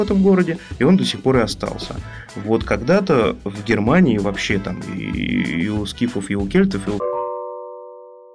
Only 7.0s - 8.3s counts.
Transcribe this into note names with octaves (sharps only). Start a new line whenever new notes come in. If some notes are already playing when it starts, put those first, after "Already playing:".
Already playing: F#4 B4 D5 C6 D6
A#5 C6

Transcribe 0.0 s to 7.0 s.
этом городе, и он до сих пор и остался. Вот когда-то в Германии вообще там и, и у скифов, и у кельтов, и у